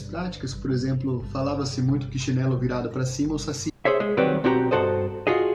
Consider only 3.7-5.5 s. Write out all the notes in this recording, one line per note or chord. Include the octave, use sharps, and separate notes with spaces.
G#4 C5 C#5 E5
G#3
D#3 F#3 G3 C4 G4 B4
B1 C4 E4 F#4 G4 A#5
G2 D3 F#4 A4 C5 D#5
F4 F#4 G#4 D#5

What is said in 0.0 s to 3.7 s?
práticas, por exemplo, falava-se muito que chinelo virado para cima o saci